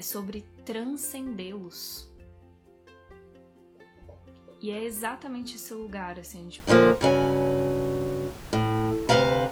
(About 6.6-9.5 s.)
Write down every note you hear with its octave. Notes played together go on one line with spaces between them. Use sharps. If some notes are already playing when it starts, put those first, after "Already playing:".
D#2 A#2 D3 F3 A#3
G2 C#3 F#3 G#5
A2
D2 C3 G3 B4 F5 A#5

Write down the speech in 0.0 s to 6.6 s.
sobre transcendê-los. E é exatamente esse lugar, assim, a gente